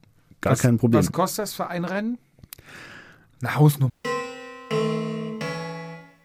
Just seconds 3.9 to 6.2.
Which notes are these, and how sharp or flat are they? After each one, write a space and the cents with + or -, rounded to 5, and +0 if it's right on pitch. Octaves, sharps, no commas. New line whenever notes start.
C4 -10 B4 -30
D#3 +35 A3 +0 C4 +0
E3 +0 C#4 +30 C#5 +0